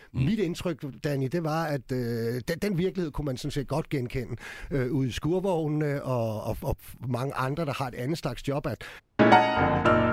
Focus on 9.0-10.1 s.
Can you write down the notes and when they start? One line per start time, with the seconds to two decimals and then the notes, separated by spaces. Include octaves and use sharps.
9.19 A#2 G#3 A3 C#4 D#4 E4
9.32 D#5 F#5 A5 A#5 F6 C#7
9.56 F#1 F2 D3
9.84 F#1 A#2 D#4 D5 E6 F6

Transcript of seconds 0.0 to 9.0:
Mm. Mit indtryk, Danny, det var, at øh, den, den virkelighed kunne man sådan set godt genkende øh, ude i skurvognene og, og, og mange andre, der har et andet slags job, at